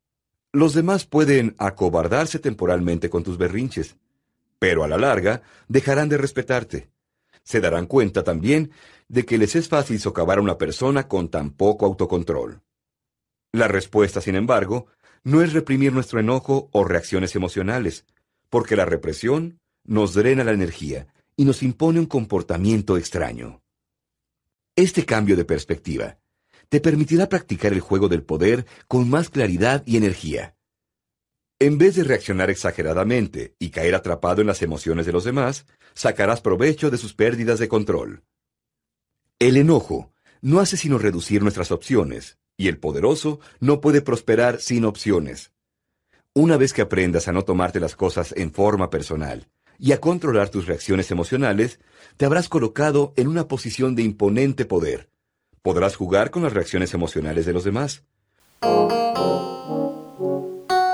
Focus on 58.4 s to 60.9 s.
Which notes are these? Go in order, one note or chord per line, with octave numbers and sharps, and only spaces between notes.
G#2 F3 G#3 A#3
A#3
F2 C#3 F#3 A#3 C4
D#3 A#3 C#4
C#3 F#3 C#4 F#4
F#4